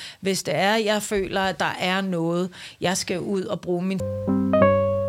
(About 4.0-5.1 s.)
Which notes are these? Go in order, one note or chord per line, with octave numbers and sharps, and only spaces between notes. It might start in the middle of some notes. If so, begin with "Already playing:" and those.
Already playing: G2 C5
G3 C4
D#5
G2 C#5